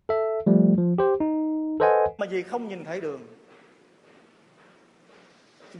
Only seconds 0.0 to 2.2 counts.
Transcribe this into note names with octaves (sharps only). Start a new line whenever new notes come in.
A4 E5
F3 G3 A3
F3
G4 C5
D#4
A4 B4 C5 D#5 F#5 G#5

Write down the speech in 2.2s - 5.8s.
mà gì không nhìn thấy đường. Chúng